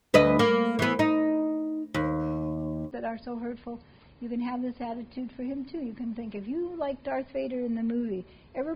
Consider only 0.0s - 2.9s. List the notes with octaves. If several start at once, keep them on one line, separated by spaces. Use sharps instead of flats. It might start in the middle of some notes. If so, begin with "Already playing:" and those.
D2 B4 D#5
A#3
E3 B3
D#4
D#2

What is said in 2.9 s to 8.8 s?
that are so hurtful, you can have this attitude for him too. You can think if you, like Darth Vader in the movie, ever